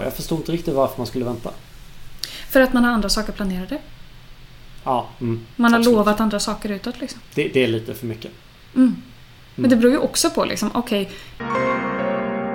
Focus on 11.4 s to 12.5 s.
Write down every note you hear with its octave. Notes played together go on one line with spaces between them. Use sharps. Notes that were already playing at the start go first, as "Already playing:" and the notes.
Already playing: C#2 A#3 A#4 A#5
C#6
C3 C5 C6
G3
A#3 C#5 C#6
C#2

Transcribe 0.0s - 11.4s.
Jag förstår inte riktigt varför man skulle vänta. För att man har andra saker planerade. Ja, mm, Man har absolut. lovat andra saker utåt liksom. Det, det är lite för mycket. Mm. Men det beror ju också på liksom, okej,